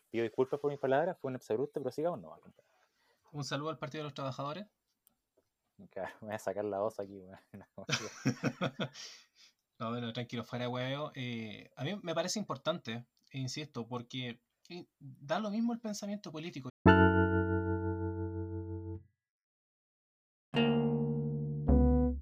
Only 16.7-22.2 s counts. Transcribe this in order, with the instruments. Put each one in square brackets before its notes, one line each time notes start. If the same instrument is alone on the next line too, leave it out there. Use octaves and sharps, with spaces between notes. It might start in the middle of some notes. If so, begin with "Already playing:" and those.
[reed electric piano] F#2 E4 A4 A5 F6 F#6
[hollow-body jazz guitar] D2 A#3
[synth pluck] C#2 [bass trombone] B3